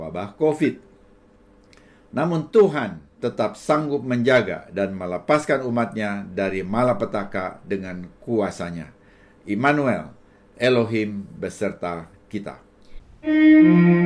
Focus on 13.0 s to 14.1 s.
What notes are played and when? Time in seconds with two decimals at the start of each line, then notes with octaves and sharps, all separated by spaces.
13.25 D#4
13.62 F3